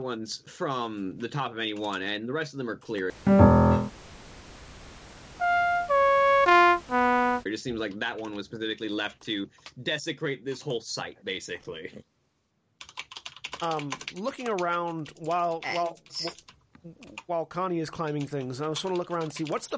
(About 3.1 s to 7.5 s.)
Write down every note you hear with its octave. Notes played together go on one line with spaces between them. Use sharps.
G3
E1
F5
C#5
F4
B3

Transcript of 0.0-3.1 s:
ones from the top of any one, and the rest of them are clear.